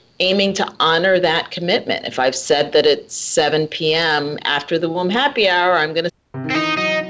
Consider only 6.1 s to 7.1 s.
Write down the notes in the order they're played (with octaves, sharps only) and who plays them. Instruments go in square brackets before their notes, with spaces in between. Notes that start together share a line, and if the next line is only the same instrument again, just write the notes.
[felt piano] C3
D#3
[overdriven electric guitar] C4
[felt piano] E3 [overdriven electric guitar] D#4
[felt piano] F#3 [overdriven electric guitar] D#4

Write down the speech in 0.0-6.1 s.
aiming to honor that commitment. If i've said that it's 7 p.m after the womb happy hour i'm going to